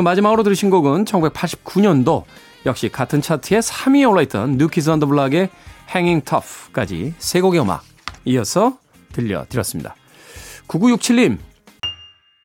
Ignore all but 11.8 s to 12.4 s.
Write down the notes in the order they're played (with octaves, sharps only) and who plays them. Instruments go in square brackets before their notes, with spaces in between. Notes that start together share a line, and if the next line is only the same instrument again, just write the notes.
[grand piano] F7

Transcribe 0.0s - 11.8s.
마지막으로 들으신 곡은 1989년도 역시 같은 차트에 3위에 올라있던 뉴키즈 온더 블락의 Hangin' Tough까지 세 곡의 음악 이어서 들려드렸습니다. 9967님